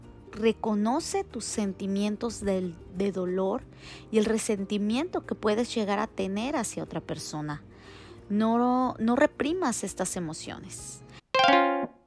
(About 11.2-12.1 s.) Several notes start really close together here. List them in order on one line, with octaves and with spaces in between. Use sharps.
C5 G5 F5 C#4 F4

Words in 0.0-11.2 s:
reconoce tus sentimientos de, dolor y el resentimiento que puedes llegar a tener hacia otra persona. No, no reprimas estas emociones.